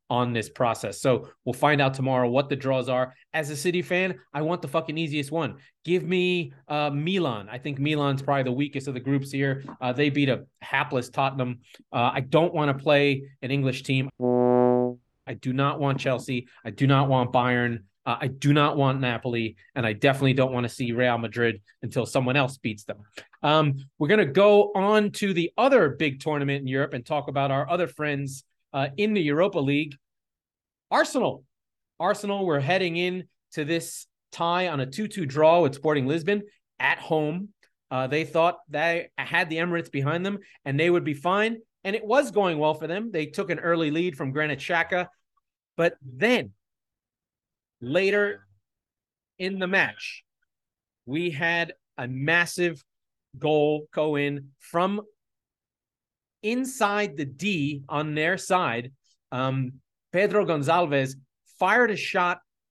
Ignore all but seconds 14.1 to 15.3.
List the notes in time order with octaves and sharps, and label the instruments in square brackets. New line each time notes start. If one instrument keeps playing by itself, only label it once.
[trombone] B2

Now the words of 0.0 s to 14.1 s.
on this process. So we'll find out tomorrow what the draws are. As a City fan, I want the fucking easiest one. Give me uh, Milan. I think Milan's probably the weakest of the groups here. Uh, they beat a hapless Tottenham. Uh, I don't want to play an English team.